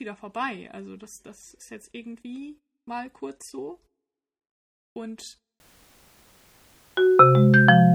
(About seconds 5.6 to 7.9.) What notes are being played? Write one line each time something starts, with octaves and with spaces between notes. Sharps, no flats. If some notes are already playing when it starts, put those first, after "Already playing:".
F#4
C3
G#3
G6
F3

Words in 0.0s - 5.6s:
wieder vorbei. Also das, das ist jetzt irgendwie mal kurz so. Und